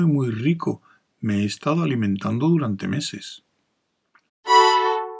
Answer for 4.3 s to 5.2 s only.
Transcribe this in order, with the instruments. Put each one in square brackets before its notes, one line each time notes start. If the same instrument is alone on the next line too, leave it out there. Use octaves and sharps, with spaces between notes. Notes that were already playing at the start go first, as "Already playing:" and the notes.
[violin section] F#4 A4 B5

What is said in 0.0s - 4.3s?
y muy rico. Me he estado alimentando durante meses.